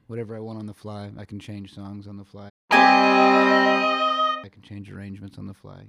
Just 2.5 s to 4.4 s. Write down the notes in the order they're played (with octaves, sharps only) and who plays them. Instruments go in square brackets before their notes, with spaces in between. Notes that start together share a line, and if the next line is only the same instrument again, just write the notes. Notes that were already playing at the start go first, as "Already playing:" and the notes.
[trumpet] G3 [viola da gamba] C4 [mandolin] G4 G#5 [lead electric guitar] D#5